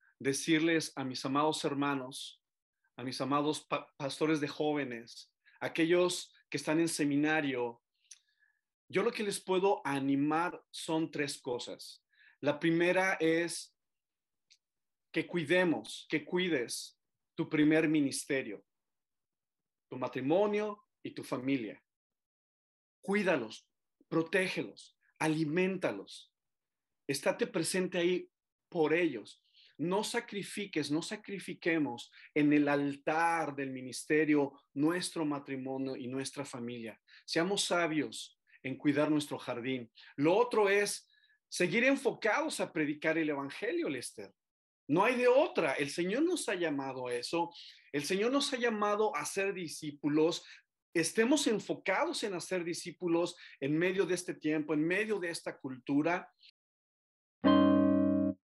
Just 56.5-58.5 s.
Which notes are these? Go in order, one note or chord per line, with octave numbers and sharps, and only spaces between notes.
G2 C#4 D#4 A4 C6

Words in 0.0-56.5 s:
decirles a mis amados hermanos, a mis amados pastores de jóvenes, aquellos que están en seminario, yo lo que les puedo animar son tres cosas. La primera es que cuidemos, que cuides tu primer ministerio, tu matrimonio y tu familia. Cuídalos, protégelos, alimentalos. Estate presente ahí por ellos. No sacrifiques, no sacrifiquemos en el altar del ministerio nuestro matrimonio y nuestra familia. Seamos sabios en cuidar nuestro jardín. Lo otro es seguir enfocados a predicar el Evangelio, Lester. No hay de otra. El Señor nos ha llamado a eso. El Señor nos ha llamado a ser discípulos. Estemos enfocados en hacer discípulos en medio de este tiempo, en medio de esta cultura,